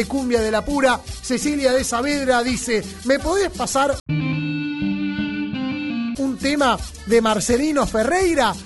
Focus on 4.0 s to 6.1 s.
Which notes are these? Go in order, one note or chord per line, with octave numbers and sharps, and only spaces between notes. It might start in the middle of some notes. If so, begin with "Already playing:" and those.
D#3 D4
C4
D4
G3
G#3
C4
D4
A#3